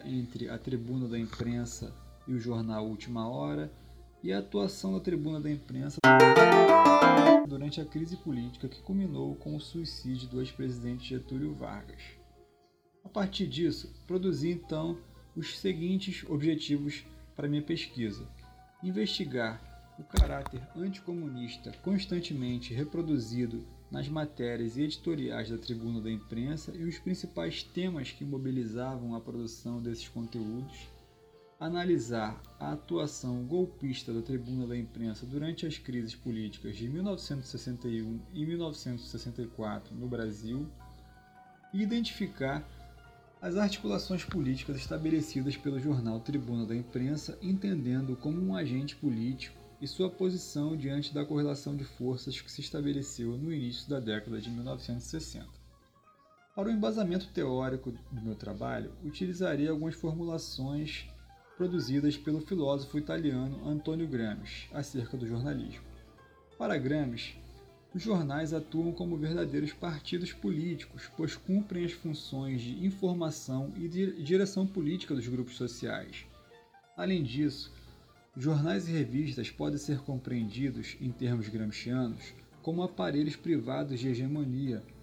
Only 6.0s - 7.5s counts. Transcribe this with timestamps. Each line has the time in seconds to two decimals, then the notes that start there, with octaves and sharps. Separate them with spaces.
6.04 C3
6.20 A#4
6.36 F3 A3 A#4
6.52 G4
6.68 G2 E4
6.85 D4
7.01 E3 A#3 C4
7.17 D4
7.26 E4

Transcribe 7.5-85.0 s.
durante a crise política que culminou com o suicídio do ex-presidente Getúlio Vargas. A partir disso, produzi então os seguintes objetivos para minha pesquisa: investigar o caráter anticomunista constantemente reproduzido nas matérias e editoriais da Tribuna da Imprensa e os principais temas que mobilizavam a produção desses conteúdos, analisar a atuação golpista da Tribuna da Imprensa durante as crises políticas de 1961 e 1964 no Brasil e identificar as articulações políticas estabelecidas pelo jornal Tribuna da Imprensa, entendendo como um agente político e sua posição diante da correlação de forças que se estabeleceu no início da década de 1960. Para o embasamento teórico do meu trabalho, utilizarei algumas formulações produzidas pelo filósofo italiano Antonio Gramsci acerca do jornalismo. Para Gramsci, os jornais atuam como verdadeiros partidos políticos, pois cumprem as funções de informação e de direção política dos grupos sociais. Além disso, jornais e revistas podem ser compreendidos, em termos gramscianos, como aparelhos privados de hegemonia,